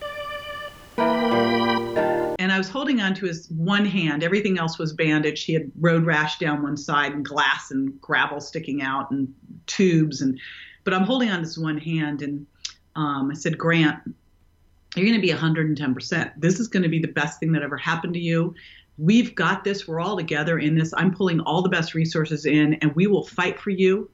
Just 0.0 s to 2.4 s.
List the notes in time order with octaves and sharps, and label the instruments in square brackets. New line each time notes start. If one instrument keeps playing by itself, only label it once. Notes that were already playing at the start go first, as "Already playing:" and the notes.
[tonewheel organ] D5
[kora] E3 A#4 B4 [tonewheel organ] A#3 G5 B5
[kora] A#2 G3
[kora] D#3 G3 D4 [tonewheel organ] F4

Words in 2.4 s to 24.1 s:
and I was holding on to his one hand. Everything else was bandaged. He had road rash down one side and glass and gravel sticking out and tubes and but I'm holding on to this one hand and um, I said, Grant, you're going to be 110%. This is going to be the best thing that ever happened to you. We've got this. We're all together in this. I'm pulling all the best resources in, and we will fight for you.